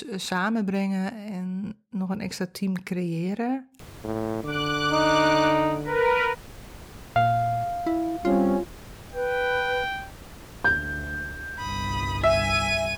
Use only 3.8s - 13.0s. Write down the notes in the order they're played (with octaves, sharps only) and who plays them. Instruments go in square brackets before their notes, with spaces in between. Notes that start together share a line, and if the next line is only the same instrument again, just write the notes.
[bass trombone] A2
[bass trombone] D3 [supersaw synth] D6 F#6
[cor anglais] D#4
[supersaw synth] A#4 B4
[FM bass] A#2 [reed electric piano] F5
[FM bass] E4
[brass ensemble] G3 C4 C#4 [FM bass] F4
[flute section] B4 [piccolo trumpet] G5
[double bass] D2 [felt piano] G6
[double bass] G1 C2 [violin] B5 D#6
[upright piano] E5 [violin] G#5 D#7